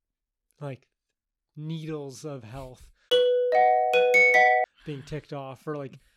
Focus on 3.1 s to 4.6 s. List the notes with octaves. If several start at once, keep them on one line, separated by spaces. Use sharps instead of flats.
B4 F#7
D#5 F#5
B4 D#7
C#7
D#5 F#5 B6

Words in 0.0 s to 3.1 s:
like, needles of health